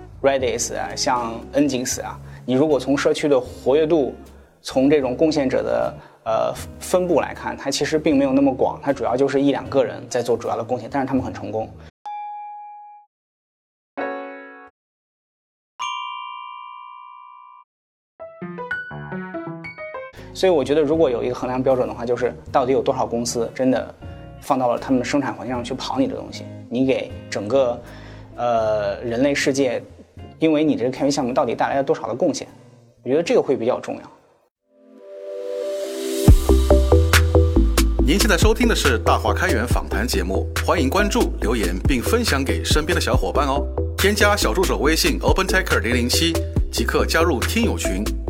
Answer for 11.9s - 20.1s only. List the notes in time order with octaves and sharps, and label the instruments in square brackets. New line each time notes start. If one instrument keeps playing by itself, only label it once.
[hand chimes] G#5
[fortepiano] C#4 F#4 A4 B4 C#5
[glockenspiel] B5 C6 D6 D7 F7 G7
[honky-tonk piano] E5
F3
B4
F#6
D2
F#3
E4
E3
C#7
D#5
C5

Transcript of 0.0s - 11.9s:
Redis 啊，像 Nginx 啊，你如果从社区的活跃度，从这种贡献者的。呃，分布来看，它其实并没有那么广，它主要就是一两个人在做主要的贡献，但是他们很成功。